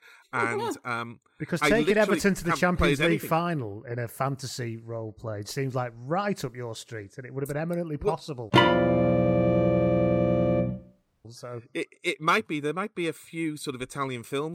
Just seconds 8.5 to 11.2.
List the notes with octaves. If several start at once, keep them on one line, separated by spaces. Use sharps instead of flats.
B1 E2 F3 F4 D5 B5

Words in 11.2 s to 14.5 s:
Well, so it it might be there might be a few sort of Italian film